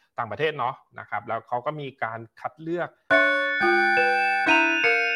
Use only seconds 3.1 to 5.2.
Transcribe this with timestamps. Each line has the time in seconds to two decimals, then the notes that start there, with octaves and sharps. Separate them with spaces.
3.11 D4 C#5 E5 F#5 F#6 A6 C#7
3.61 G#3 F4 G5
3.97 B4 E7
4.46 D4 E4 F#5 A#5 G6 D#7 F7
4.84 A#4 F5 C#7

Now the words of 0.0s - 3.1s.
ต่างประเทศเนาะนะครับ แล้วเขาก็มีการคัดเลือก